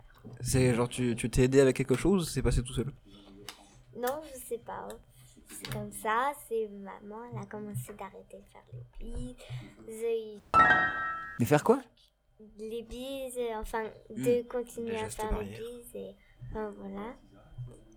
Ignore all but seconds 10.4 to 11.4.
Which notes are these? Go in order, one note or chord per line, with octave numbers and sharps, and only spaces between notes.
E6
A#6
G#6
G6